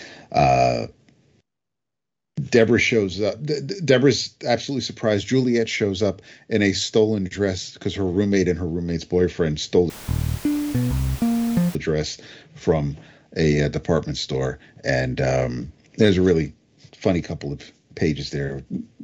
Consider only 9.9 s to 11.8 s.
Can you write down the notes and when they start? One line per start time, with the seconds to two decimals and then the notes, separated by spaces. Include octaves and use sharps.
10.09 D#1
10.45 D4
10.75 B2
10.90 C2
11.22 A#3
11.57 F3